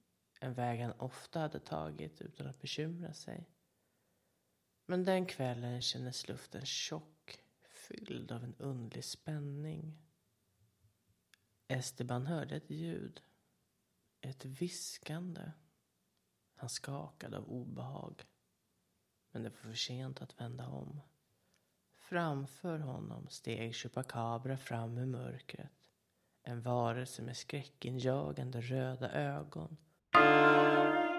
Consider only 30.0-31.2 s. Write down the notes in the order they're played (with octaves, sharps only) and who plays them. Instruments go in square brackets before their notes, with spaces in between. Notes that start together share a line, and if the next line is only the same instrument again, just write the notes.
[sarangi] D3 [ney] D#4 [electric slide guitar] F4 [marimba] D#6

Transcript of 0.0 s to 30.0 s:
en väg han ofta hade tagit utan att bekymra sig. Men den kvällen kändes luften tjock, fylld av en underlig spänning. Esteban hörde ett ljud. Ett viskande. Han skakade av obehag. Men det var för sent att vända om. Framför honom steg Chupacabra fram ur mörkret. En varelse med skräckinjagande röda ögon